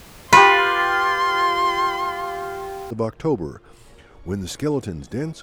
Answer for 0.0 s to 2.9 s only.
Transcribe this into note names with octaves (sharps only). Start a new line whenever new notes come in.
F4 G4 B4 C6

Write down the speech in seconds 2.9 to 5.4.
of October, when the skeletons dance